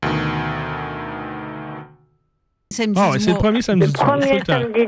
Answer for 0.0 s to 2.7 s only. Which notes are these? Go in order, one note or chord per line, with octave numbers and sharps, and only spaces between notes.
D2 B2 D#3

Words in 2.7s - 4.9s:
samedi Ah, du c'est le mois. premier samedi Le du mois. premier le temps. samedi